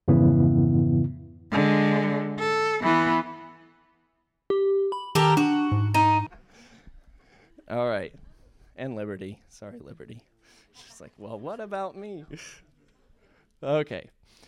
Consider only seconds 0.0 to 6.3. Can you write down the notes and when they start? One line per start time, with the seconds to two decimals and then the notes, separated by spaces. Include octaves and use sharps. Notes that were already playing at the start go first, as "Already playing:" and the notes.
0.08 F2 G#2 C#3 E3 B3 E4
1.51 D3 G#3
2.39 A4
2.83 E3 B3
4.50 G4
4.92 B5
5.15 D#3 G4 A4 A#4
5.37 D4 F#4
5.72 G#2
5.94 D#4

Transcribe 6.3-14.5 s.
All right. and liberty. Sorry, liberty. She's like, well, what about me? okay.